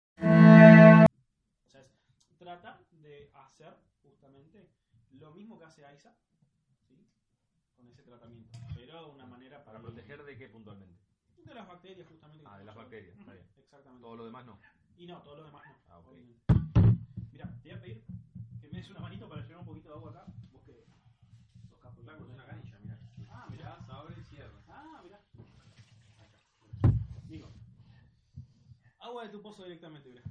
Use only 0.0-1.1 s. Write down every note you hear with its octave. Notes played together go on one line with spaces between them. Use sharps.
E3 A3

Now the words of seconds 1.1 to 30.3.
O sea, es tratar de hacer justamente lo mismo que hace AISA, ¿sí? Con ese tratamiento, pero una manera ¿Para proteger de qué puntualmente? de las bacterias justamente. Ah, de las bacterias, está bien. Exactamente. Todo lo demás no. Y no, todo lo demás no. Ah, ok. Mira, te voy a pedir que me des una manito para llevar un poquito de agua acá. Vos que sos capo. mira. Ah, mirá. se abre y cierra. Ah, mirá. Digo, agua de tu pozo directamente, mirá.